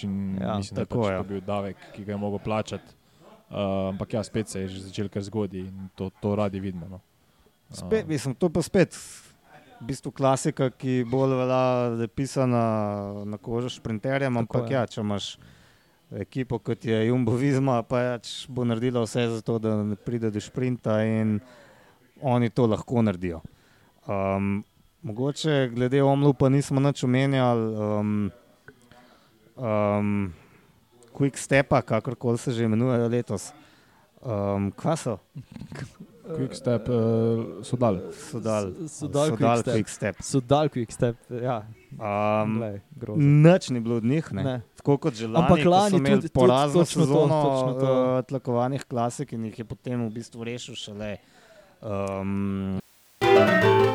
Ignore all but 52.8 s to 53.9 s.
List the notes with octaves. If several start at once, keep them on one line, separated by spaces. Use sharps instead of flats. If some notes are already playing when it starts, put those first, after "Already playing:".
B3 F4 G4
G#2 D5 E5
F#3 D#4 E5
A2 G4 A4
C4 A4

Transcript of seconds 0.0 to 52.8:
in Ja, ja, mislim, da tako, pač ja. to bil davek, ki ga je mogel plačati. Uh, ampak ja, spet se je že začel kar zgodi in to, to radi vidimo. No. Spet, mislim, to pa spet. V bistvu klasika, ki bolj velja, da je pisana na kožo šprinterjem, ampak je. ja, če imaš ekipo kot je Jumbo Visma, pa pač bo naredila vse za to, da pride do šprinta in oni to lahko naredijo. Um, mogoče glede Omlu pa nismo nič omenjali. Um, um, Quick Stepa, kakorkoli se že imenujejo letos. Um, kva so? Quick step uh, so dal. So dal, So dal so Quick Step. Quick Step. So dal quick step, ja, Um, glej. Nič ni bilo od njih, ne. Ne. tako kot že lani, Ampak lani so imeli tudi- porazno točno to, sezono točno to. uh, tlakovanih klasik in jih je potem v bistvu rešil šele um,